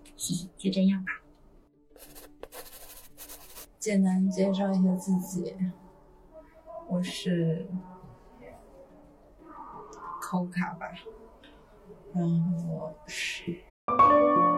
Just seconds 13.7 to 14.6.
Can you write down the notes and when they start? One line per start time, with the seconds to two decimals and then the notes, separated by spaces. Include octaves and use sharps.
13.88 B3 D6
13.99 C#6
14.05 D4 D5
14.20 B3
14.36 F3